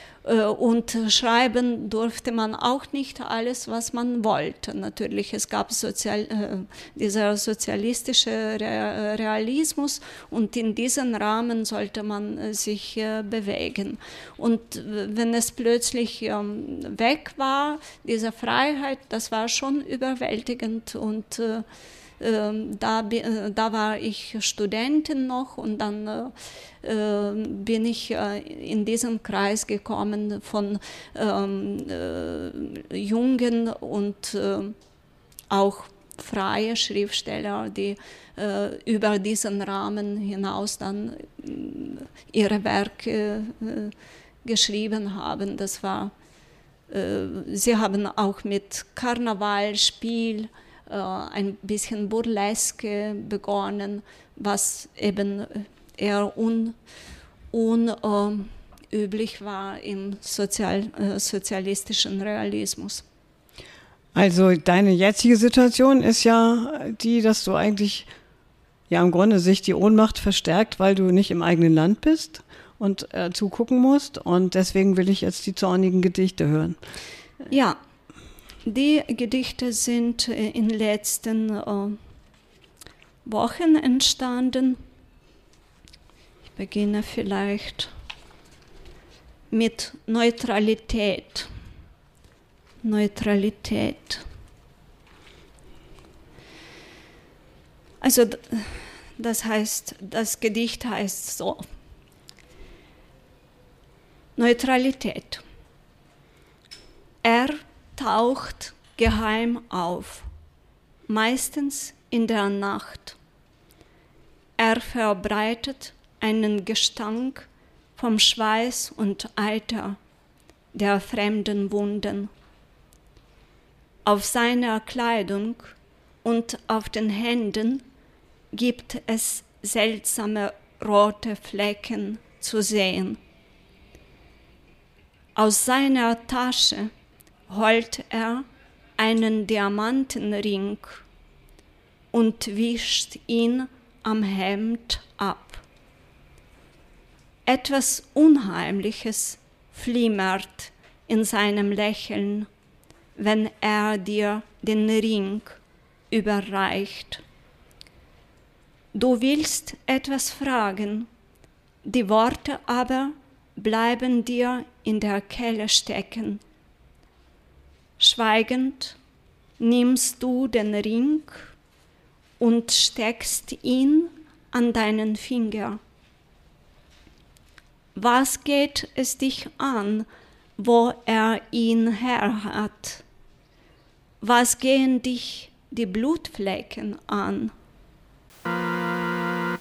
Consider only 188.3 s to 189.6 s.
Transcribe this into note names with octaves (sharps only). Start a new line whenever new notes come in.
F3 A#3 B4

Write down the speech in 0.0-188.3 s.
Äh, und schreiben durfte man auch nicht alles, was man wollte. Natürlich, es gab Sozial, äh, dieser sozialistische Realismus und in diesem Rahmen sollte man äh, sich bewegen. Und wenn es plötzlich ähm, weg war, diese Freiheit, das war schon überwältigend und ähm, da, äh, da war ich Studentin noch und dann äh, ähm, bin ich äh, in diesen Kreis gekommen von ähm, jungen und auch freie Schriftsteller, die äh, über diesen Rahmen hinaus dann ihre Werke äh, geschrieben haben. Das war, äh, sie haben auch mit Karneval, Spiel, äh, ein bisschen Burleske begonnen, was eben eher un, unüblich war im Sozial, äh, sozialistischen Realismus. Also deine jetzige Situation ist ja die, dass du eigentlich ja im Grunde sich die Ohnmacht verstärkt, weil du nicht im eigenen Land bist und äh, zugucken musst. Und deswegen will ich jetzt die zornigen Gedichte hören. Ja, die Gedichte sind äh, in den letzten äh, Wochen entstanden. Ich beginne vielleicht mit Neutralität. Neutralität. Also das heißt, das Gedicht heißt so. Neutralität. Er taucht geheim auf, meistens in der Nacht. Er verbreitet einen Gestank vom Schweiß und Eiter der fremden Wunden. Auf seiner Kleidung und auf den Händen gibt es seltsame rote Flecken zu sehen. Aus seiner Tasche holt er einen Diamantenring und wischt ihn am Hemd ab. Etwas Unheimliches flimmert in seinem Lächeln, wenn er dir den Ring überreicht. Du willst etwas fragen, die Worte aber bleiben dir in der Kelle stecken. Schweigend nimmst du den Ring und steckst ihn an deinen Finger. Was geht es dich an, wo er ihn her hat? Was gehen dich die Blutflecken an?